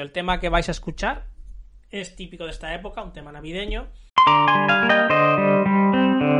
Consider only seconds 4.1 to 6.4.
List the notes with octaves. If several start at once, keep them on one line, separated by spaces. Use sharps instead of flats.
C6
D3 A#5 D6
G#5 C6
G3
F5 G#5
A#3
D#5 G5
D3 C5 D#5
G3
G3
C4
D3